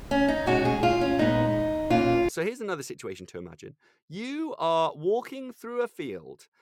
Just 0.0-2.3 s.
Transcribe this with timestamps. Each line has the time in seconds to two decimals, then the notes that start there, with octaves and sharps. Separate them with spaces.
0.11 C#4
0.28 D#4
0.46 B2 G#3 C#4 F#4
0.65 G#4
0.83 F4
1.01 C#4
1.18 A#2 G#3 B3 D#4
1.90 B2 A#3 C#4 F4